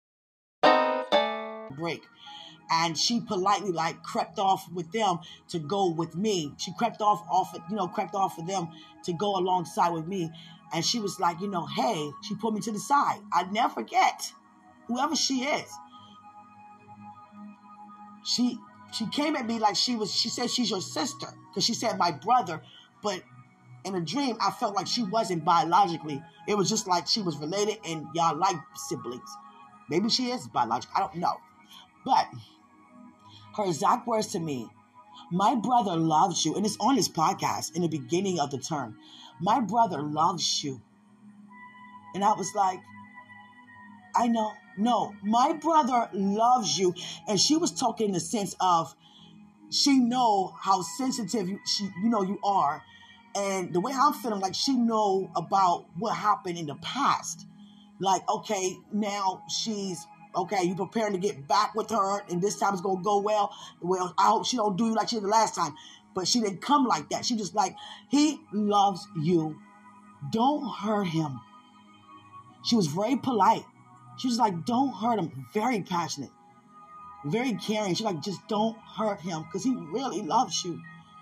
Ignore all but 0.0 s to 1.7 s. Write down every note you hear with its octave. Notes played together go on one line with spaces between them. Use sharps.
B3 C4 D#4 A4 A#5
A3 D5 G#5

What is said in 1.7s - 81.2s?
break. and she politely like crept off with them to go with me. She crept off off you know crept off of them to go alongside with me, and she was like, you know, hey, she put me to the side. I never forget, whoever she is. She she came at me like she was. She said she's your sister because she said my brother, but in a dream I felt like she wasn't biologically. It was just like she was related and y'all like siblings. Maybe she is biological. I don't know, but her exact words to me, my brother loves you. And it's on his podcast in the beginning of the term. My brother loves you. And I was like, I know. No, my brother loves you. And she was talking in the sense of she know how sensitive you, she, you know you are. And the way I'm feeling, like she know about what happened in the past. Like, okay, now she's Okay, you preparing to get back with her, and this time it's gonna go well. Well, I hope she don't do you like she did the last time. But she didn't come like that. She just like, he loves you. Don't hurt him. She was very polite. She was like, don't hurt him. Very passionate. Very caring. She's like, just don't hurt him because he really loves you.